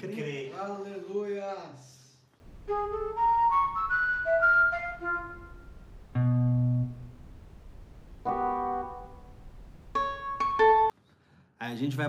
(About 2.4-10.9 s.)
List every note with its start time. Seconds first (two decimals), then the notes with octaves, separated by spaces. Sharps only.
2.68 G#4
2.92 A4
3.16 A#5
3.50 C#6
3.75 E6
3.89 F#6
4.25 E5
4.41 F6
4.72 F5
5.01 F4
6.15 B2
8.25 B3 F#4 G4
9.95 C#5
10.40 C#6
10.59 A4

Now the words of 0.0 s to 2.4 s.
crê. Crê. Aleluia.